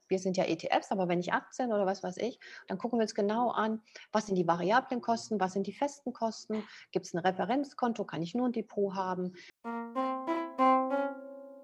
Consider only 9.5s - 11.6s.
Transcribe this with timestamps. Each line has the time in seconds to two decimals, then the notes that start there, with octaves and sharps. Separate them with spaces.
9.65 A#3
9.96 C4
10.28 E4
10.59 C4
10.90 C#4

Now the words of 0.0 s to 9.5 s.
Wir sind ja ETFs, aber wenn ich Aktien oder was weiß ich, dann gucken wir uns genau an, was sind die variablen Kosten, was sind die festen Kosten, gibt es ein Referenzkonto, kann ich nur ein Depot haben,